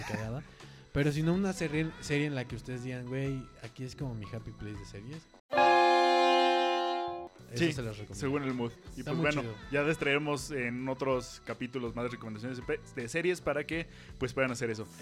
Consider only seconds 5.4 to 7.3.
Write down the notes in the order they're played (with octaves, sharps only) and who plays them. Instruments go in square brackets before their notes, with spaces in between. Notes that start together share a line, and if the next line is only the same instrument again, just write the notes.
[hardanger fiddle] C4 F4 [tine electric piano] D5 G#5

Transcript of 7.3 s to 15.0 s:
Eso Sí, se las recomiendo. Según el mood. Y Está pues bueno, chido. ya les traeremos en otros capítulos más recomendaciones de, series para que pues puedan hacer eso.